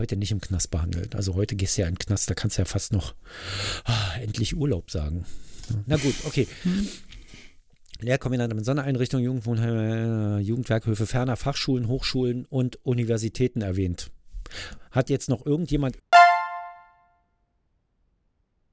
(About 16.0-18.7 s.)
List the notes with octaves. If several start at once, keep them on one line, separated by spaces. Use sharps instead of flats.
F5 A5 C6